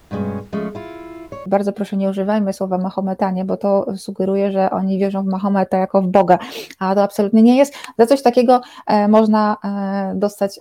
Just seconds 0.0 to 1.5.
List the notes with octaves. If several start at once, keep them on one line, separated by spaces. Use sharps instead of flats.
G2 B2 G#3 C#4
F3 G#3 A3 C#4
E4 F4
C#5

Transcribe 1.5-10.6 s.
bardzo proszę nie używajmy słowa Mahometanie, bo to sugeruje, że oni wierzą w Mahometa jako w Boga, a to absolutnie nie jest. Za coś takiego e, można e, dostać